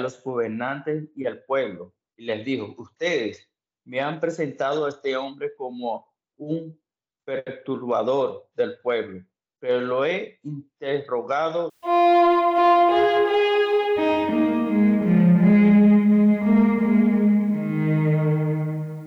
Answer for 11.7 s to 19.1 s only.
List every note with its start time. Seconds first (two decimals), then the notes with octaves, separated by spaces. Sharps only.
11.84 F4
12.55 F4
12.90 G#4
13.26 G#4
13.97 D#4
14.32 A#3
14.69 G#3
15.04 F3
15.38 G#3
16.10 G#3
16.45 A#3
16.81 G#3
17.52 D#3